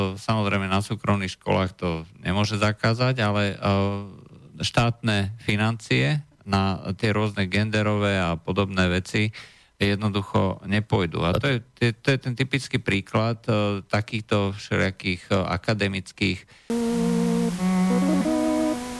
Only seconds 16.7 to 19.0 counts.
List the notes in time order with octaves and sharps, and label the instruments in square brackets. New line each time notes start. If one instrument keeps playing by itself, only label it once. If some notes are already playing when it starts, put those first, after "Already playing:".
Already playing: [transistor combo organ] A#3
[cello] F3
F#3
[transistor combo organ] B3
C#4
D#4
C#4
[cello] B3 [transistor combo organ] D#4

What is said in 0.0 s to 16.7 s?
samozrejme na súkromných školách to nemôže zakázať, ale štátne financie na tie rôzne genderové a podobné veci jednoducho nepôjdu. A to je, to je ten typický príklad takýchto všelijakých akademických